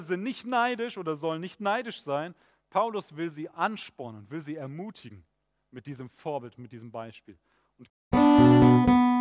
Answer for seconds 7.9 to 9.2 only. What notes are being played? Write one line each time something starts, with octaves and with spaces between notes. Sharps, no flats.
B3 D4
B2
B3
B3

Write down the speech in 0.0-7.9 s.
sind nicht neidisch oder sollen nicht neidisch sein. Paulus will sie anspornen, will sie ermutigen mit diesem Vorbild, mit diesem Beispiel. Und